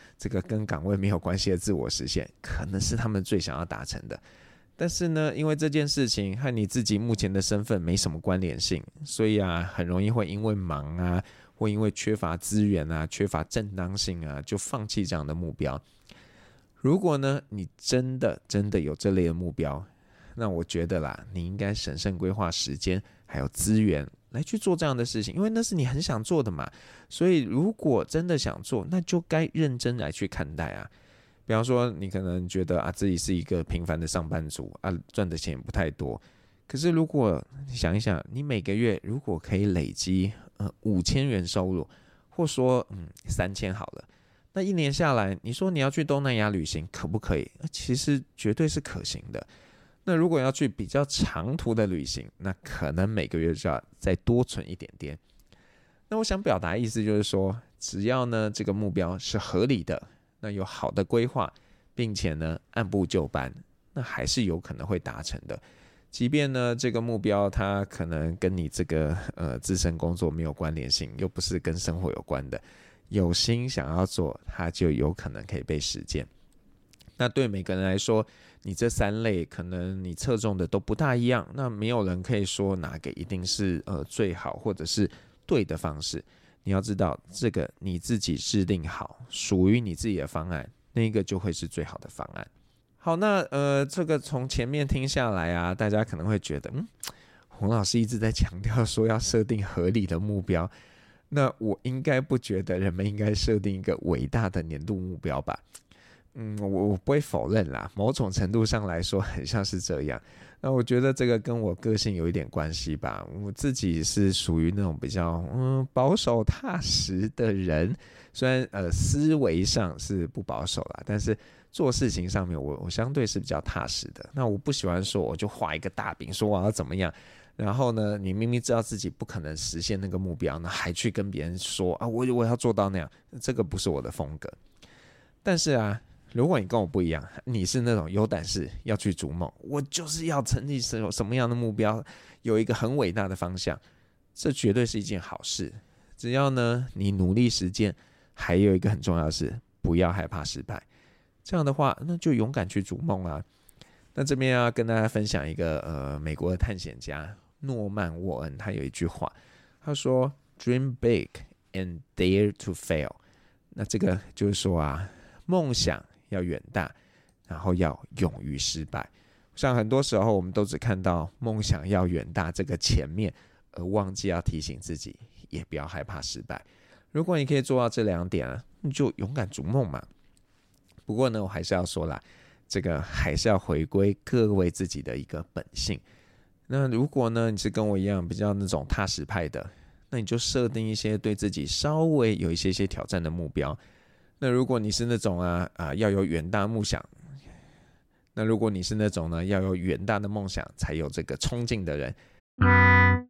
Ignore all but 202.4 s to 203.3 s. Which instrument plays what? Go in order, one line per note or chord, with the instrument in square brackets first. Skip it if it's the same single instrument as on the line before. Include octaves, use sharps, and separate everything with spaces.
[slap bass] F#2 [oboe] B3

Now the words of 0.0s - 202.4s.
这个跟岗位没有关系的自我实现，可能是他们最想要达成的。但是呢，因为这件事情和你自己目前的身份没什么关联性，所以啊，很容易会因为忙啊，或因为缺乏资源啊，缺乏正当性啊，就放弃这样的目标。如果呢，你真的真的有这类的目标，那我觉得啦，你应该审慎规划时间还有资源来去做这样的事情，因为那是你很想做的嘛。所以如果真的想做，那就该认真来去看待啊。比方说，你可能觉得啊自己是一个平凡的上班族啊，赚的钱也不太多。可是如果你想一想，你每个月如果可以累积呃五千元收入，或说嗯三千好了。那一年下来，你说你要去东南亚旅行，可不可以？其实绝对是可行的。那如果要去比较长途的旅行，那可能每个月就要再多存一点点。那我想表达意思就是说，只要呢这个目标是合理的，那有好的规划，并且呢按部就班，那还是有可能会达成的。即便呢这个目标它可能跟你这个呃自身工作没有关联性，又不是跟生活有关的。有心想要做，它就有可能可以被实践。那对每个人来说，你这三类可能你侧重的都不大一样。那没有人可以说哪个一定是呃最好或者是对的方式。你要知道，这个你自己制定好属于你自己的方案，那个就会是最好的方案。好，那呃，这个从前面听下来啊，大家可能会觉得，嗯，洪老师一直在强调说要设定合理的目标。那我应该不觉得人们应该设定一个伟大的年度目标吧？嗯，我我不会否认啦，某种程度上来说很像是这样。那我觉得这个跟我个性有一点关系吧。我自己是属于那种比较嗯保守踏实的人，虽然呃思维上是不保守啦，但是做事情上面我我相对是比较踏实的。那我不喜欢说我就画一个大饼，说我要怎么样。然后呢，你明明知道自己不可能实现那个目标，那还去跟别人说啊，我我要做到那样，这个不是我的风格。但是啊，如果你跟我不一样，你是那种有胆识要去逐梦，我就是要成立什什么样的目标，有一个很伟大的方向，这绝对是一件好事。只要呢，你努力实践，还有一个很重要的是，不要害怕失败。这样的话，那就勇敢去逐梦啊。那这边要跟大家分享一个呃，美国的探险家。诺曼沃恩他有一句话，他说：“Dream big and dare to fail。” 那这个就是说啊，梦想要远大，然后要勇于失败。像很多时候，我们都只看到梦想要远大这个前面，而忘记要提醒自己，也不要害怕失败。如果你可以做到这两点啊，你就勇敢逐梦嘛。不过呢，我还是要说啦，这个还是要回归各位自己的一个本性。那如果呢，你是跟我一样比较那种踏实派的，那你就设定一些对自己稍微有一些些挑战的目标。那如果你是那种啊啊要有远大梦想，那如果你是那种呢要有远大的梦想才有这个冲劲的人，